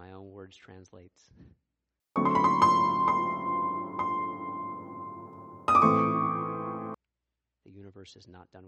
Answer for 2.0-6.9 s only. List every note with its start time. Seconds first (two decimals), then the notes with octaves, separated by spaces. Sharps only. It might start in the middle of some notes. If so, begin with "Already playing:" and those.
2.16 D3 F#3 A3 C4 C#6
2.25 C6
2.35 B5
2.44 C6
2.62 C6
3.08 C6
3.99 C6
5.68 D#6
5.75 D6
5.82 A2 E3 A3 C4 C#6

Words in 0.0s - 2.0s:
my own words translates